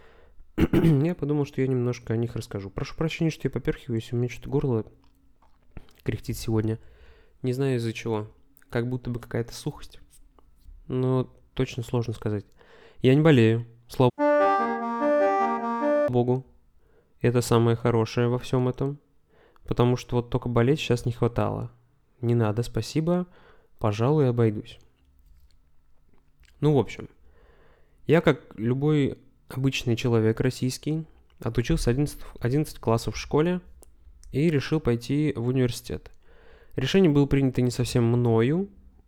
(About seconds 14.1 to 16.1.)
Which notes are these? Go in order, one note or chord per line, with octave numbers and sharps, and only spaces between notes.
D4
G4
A#3
A#3
D4
G4
A#3
A#3
D4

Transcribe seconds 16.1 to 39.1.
богу. Это самое хорошее во всем этом. Потому что вот только болеть сейчас не хватало. Не надо, спасибо. Пожалуй, обойдусь. Ну, в общем. Я, как любой обычный человек российский, отучился 11, 11 классов в школе и решил пойти в университет. Решение было принято не совсем мною,